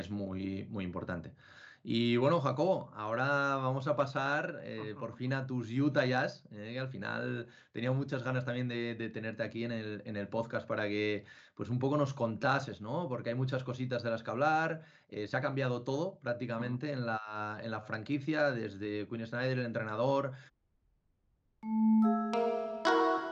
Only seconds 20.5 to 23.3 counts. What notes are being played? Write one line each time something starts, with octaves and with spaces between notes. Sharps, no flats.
A3
G#4 F5 E6
A#3 E5
E4 F#4 A#4